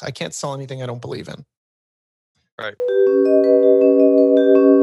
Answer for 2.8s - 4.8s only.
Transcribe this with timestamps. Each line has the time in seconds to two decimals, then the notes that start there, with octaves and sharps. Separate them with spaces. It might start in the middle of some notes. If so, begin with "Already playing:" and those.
Already playing: B4
2.88 G4
3.07 C#4
3.25 D#5
3.44 B4
3.63 G4
3.81 C#4
4.00 D#5
4.18 B4
4.37 G4
4.55 C#4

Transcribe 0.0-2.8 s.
I can't sell anything I don't believe in. Right.